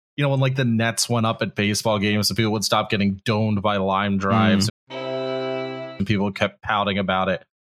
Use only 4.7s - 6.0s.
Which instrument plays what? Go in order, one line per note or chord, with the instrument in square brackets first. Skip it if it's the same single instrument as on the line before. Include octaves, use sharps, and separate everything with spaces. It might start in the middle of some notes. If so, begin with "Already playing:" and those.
[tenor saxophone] C3 [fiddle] E4